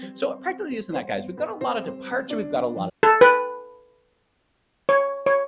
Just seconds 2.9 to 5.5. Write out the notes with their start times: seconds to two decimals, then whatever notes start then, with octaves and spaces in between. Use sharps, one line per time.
3.03 A4
3.21 B4
4.89 C#5
5.26 C#5